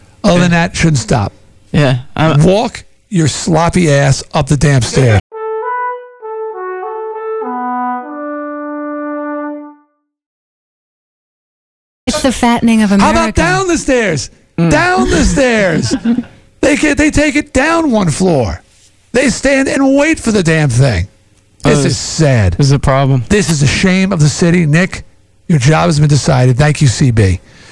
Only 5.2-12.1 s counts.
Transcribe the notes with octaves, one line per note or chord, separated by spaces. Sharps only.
A4
B4
A4
F#4
A4
A4
B3
D4